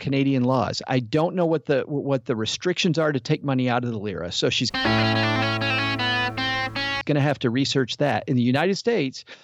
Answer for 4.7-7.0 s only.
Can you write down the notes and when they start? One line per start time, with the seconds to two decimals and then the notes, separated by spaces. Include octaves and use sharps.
4.74 C4
4.84 A2 C#4
4.98 D4
5.04 C#4
5.15 C#4
5.23 D4
5.36 C4
5.42 C#4
5.61 C#4
5.70 C4
5.78 C#4
5.99 B3
6.38 C4
6.76 C#4